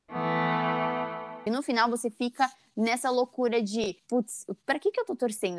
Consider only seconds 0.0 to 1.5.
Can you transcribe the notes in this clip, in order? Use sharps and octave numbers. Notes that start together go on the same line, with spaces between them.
E3 A3 B3